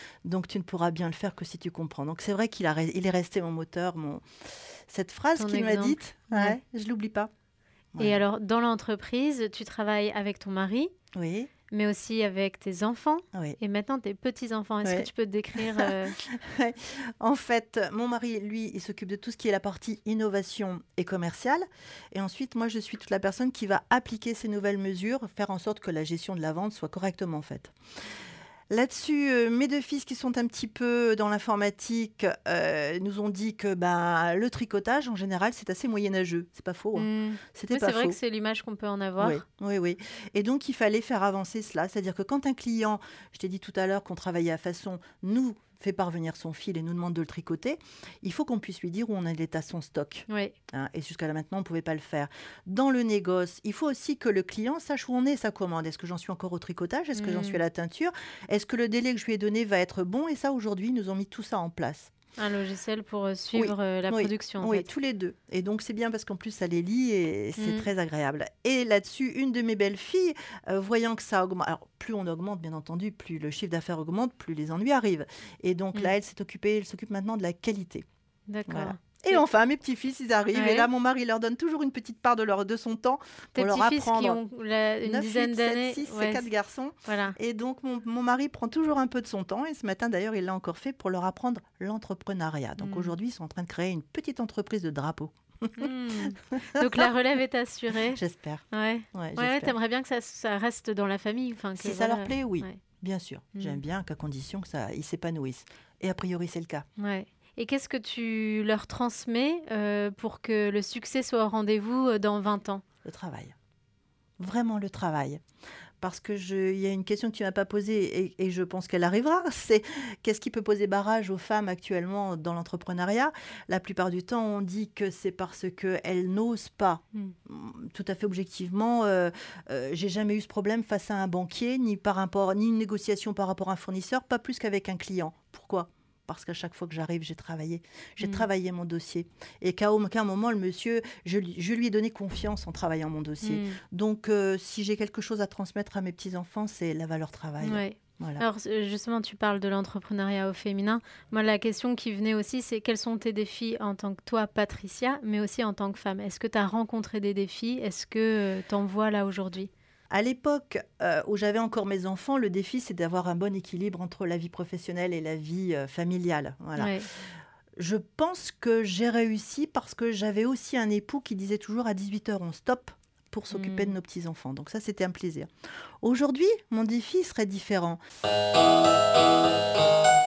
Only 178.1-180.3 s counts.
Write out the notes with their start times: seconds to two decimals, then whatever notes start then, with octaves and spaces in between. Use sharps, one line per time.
178.24 G#2
178.54 E3 G#3 B3
178.85 G#2 E5
179.14 E3 G#3 B3
179.44 G#2
179.75 D#3 G#3
180.04 F#5